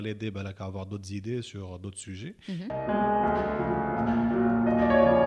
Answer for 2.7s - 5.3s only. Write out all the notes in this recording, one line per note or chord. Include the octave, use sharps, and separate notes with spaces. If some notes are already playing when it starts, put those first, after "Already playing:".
Already playing: C2 D#5
B2 G#3
D2
C#3 F3
A#1
A#2 F#3
D#2 D#5
D5
C#5
C#3 F3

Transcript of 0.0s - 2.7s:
l'aider bah, à avoir d'autres idées sur d'autres sujets mm-hmm.